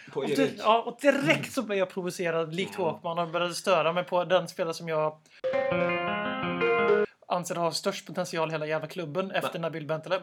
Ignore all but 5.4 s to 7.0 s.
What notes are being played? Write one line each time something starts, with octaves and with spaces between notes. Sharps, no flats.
C5
C4 C#5
F3
C5
F4
G#3
C4
F3
F4 A#4
G#3
G#4